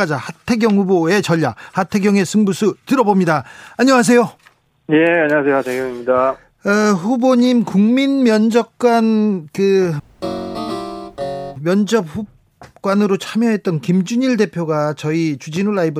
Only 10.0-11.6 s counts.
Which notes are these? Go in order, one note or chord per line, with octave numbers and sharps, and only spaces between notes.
F#2 F#3 A#3 E4
A3 A#3 D#4
G3 E4 F4 G4
C#3 F#3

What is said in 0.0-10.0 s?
가자. 하태경 후보의 전략, 하태경의 승부수 들어봅니다. 안녕하세요. 예, 안녕하세요. 하태경입니다. 어, 후보님 국민 면접관 그